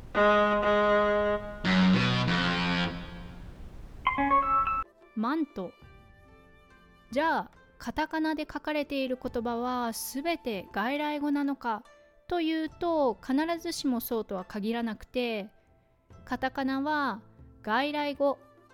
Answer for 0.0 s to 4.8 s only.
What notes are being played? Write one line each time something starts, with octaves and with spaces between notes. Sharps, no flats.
G#3
G#3
F#2
B2
F2
C6
C#4
C#5
E6
E6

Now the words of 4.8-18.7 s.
マント。じゃあカタカナで書かれている言葉は全て外来語なのかというと必ずしもそうとは限らなくてカタカナは外来語